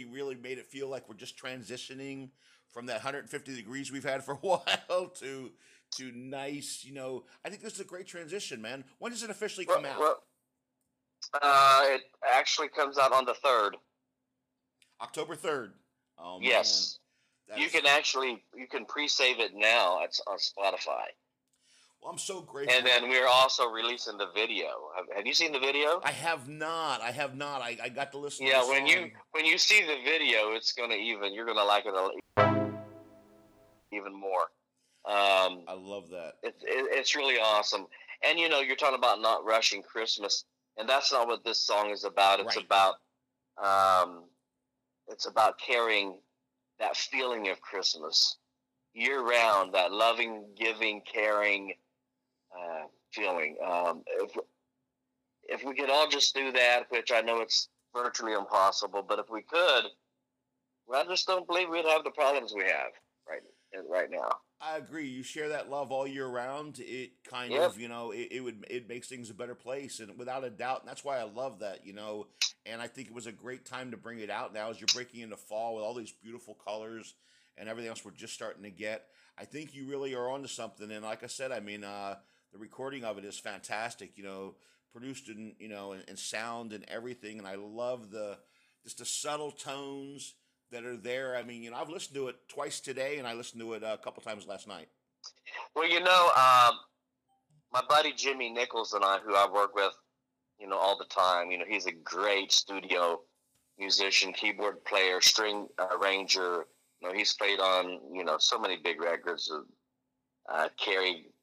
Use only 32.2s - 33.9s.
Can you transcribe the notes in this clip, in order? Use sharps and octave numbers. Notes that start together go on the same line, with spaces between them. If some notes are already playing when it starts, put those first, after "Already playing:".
G#2 C3 E4